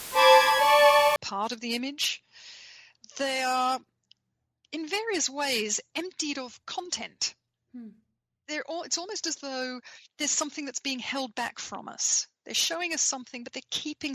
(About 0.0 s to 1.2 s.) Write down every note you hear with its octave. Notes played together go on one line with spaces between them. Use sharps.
C5 A5 B5 D6 G#6
D5 A5 C#6